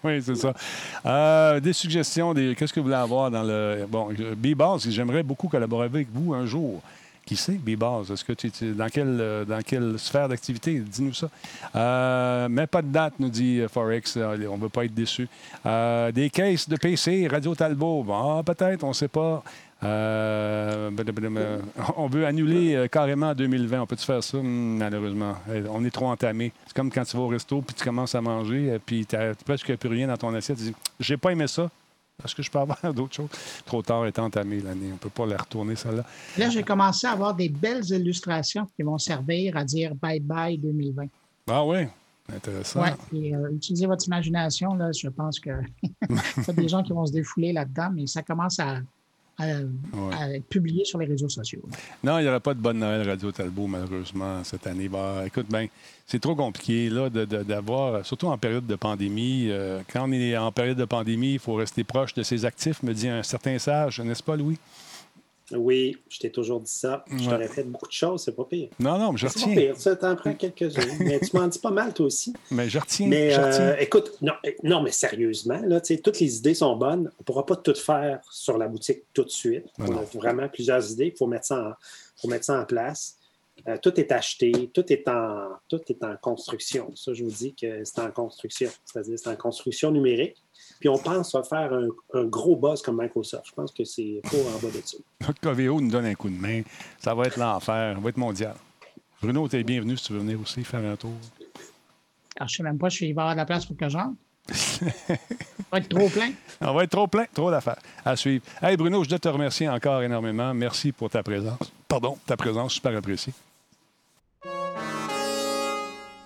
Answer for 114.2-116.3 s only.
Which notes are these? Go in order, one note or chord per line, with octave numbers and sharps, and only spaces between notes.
F3 C#5
A2 D#3 G3 A3
A2 G3 C#4 G#4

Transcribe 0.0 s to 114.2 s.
oui, c'est ça. Euh, des suggestions, des... qu'est-ce que vous voulez avoir dans le. Bon, B-Bars, j'aimerais beaucoup collaborer avec vous un jour. Qui sait, B-Bars? Est-ce que tu, tu- dans, quelle, euh, dans quelle sphère d'activité? Dis-nous ça. Euh, mais pas de date, nous dit Forex. On ne veut pas être déçus. Euh, des caisses de PC, Radio Talbot. Bon, ah, peut-être, on ne sait pas. Euh, blablabla. on veut annuler euh, carrément en 2020. On peut-tu faire ça? Hmm, malheureusement. Euh, On est trop entamé. C'est comme quand tu vas au resto puis tu commences à manger euh, puis tu n'as presque plus rien dans ton assiette. Tu dis J'ai pas aimé ça. Est-ce que je peux avoir d'autres choses? Trop tard est entamé l'année. On ne peut pas la retourner, celle-là. Là, j'ai commencé à avoir des belles illustrations qui vont servir à dire bye-bye 2020. Ah oui? Intéressant. Euh, utilisez votre imagination, là, je pense que il y a des gens qui vont se défouler là-dedans, mais ça commence à, à- sur les réseaux sociaux. Non, il n'y aura pas de bonne Noël Radio Talbot, malheureusement, cette année. Bah, écoute, ben, c'est trop compliqué là, d'avoir, surtout en période de pandémie. euh, quand on est en période de pandémie, il faut rester proche de ses actifs, me dit un certain sage, n'est-ce pas, Louis? Oui, je t'ai toujours dit ça. Je Ouais. t'aurais fait beaucoup de choses, c'est pas pire. Non, non, mais je C'est pas retiens. pire, ça t'en prends quelques-unes. mais tu m'en dis pas mal, toi aussi. Mais je retiens. Mais je euh, retiens. écoute, non, euh, non, mais sérieusement, là, toutes les idées sont bonnes. On ne pourra pas tout faire sur la boutique tout de suite. On non. a vraiment plusieurs idées. Il faut mettre ça en, faut mettre ça en place. Euh, tout est acheté, tout est, en, tout est en construction. Ça, je vous dis que c'est en construction. C'est-à-dire c'est en construction numérique. Puis on pense à faire un, un gros boss comme Microsoft. Je pense que c'est pas en bas de ça. Notre Coveo nous donne un coup de main. Ça va être l'enfer. Ça va être mondial. Bruno, tu es bienvenu si tu veux venir aussi faire un tour. Alors, je sais même pas si il va y avoir de la place pour que j'entre. Ça va être trop plein. On va être trop plein, trop d'affaires à suivre. Hey Bruno, je dois te remercier encore énormément. Merci pour ta présence. Pardon, ta présence, super appréciée.